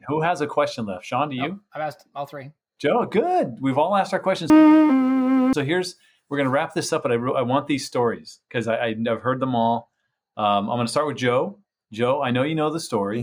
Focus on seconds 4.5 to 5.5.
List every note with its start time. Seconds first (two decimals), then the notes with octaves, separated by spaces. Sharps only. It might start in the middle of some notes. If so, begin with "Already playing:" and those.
Already playing: D#4
4.90 C4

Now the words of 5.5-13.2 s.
So here's we're going to wrap this up, but I, re- I want these stories because I, I, I've heard them all. Um, I'm going to start with Joe. Joe, I know you know the story.